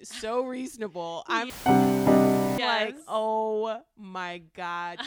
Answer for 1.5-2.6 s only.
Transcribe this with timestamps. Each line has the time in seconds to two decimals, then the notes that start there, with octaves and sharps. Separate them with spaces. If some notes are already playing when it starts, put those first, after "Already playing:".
1.66 C3 G3 D4 F#5
2.06 C3 G3 D4 D#5